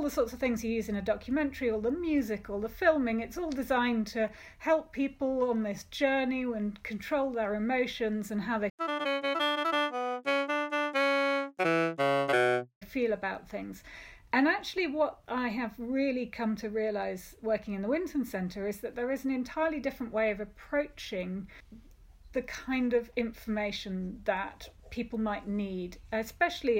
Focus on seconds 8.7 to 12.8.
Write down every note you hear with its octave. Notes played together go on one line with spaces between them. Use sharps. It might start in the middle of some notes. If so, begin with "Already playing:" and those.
E4
D4
D4
C#4
C#4
E4
D4
D4
E4
D4
B3
C#4
D4
D4
C#4
F#3
E3
C#3
C#3
B2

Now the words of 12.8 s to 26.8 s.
feel about things. And actually, what I have really come to realize working in the Winton Centre is that there is an entirely different way of approaching the kind of information that people might need, especially